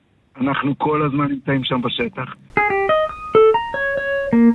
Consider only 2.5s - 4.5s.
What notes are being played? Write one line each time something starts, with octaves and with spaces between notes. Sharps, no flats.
G#4
G4
D#5
D#6
A4
A#5
C#5
C#5
A#3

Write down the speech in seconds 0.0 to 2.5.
אנחנו כל הזמן נמצאים שם בשטח,